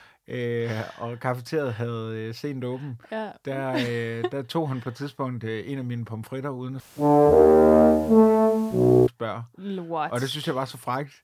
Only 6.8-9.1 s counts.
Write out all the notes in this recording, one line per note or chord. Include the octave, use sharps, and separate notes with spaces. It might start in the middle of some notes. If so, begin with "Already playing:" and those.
D3
D#2
A3
B1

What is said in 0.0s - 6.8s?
øh, og kafeteriet havde øh, sent åben, ja. der, øh, der tog han på et tidspunkt øh, en af mine pomfritter uden at